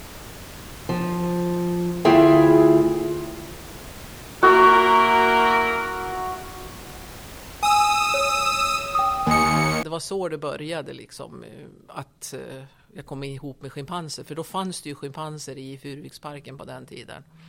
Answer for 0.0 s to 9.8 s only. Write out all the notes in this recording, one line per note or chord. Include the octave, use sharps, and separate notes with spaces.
F3
D2 E4 F4 G#4 E5 G5
A#3 E4 F#4 A#4
G#5 D#6 E6
C#5
G5 D#6
D#2 G#5 D#6 C#7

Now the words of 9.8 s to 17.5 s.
Det var så det började liksom. eh, Att eh, jag kom ihop med schimpanser. För då fanns det ju schimpanser i Furuviksparken på den tiden.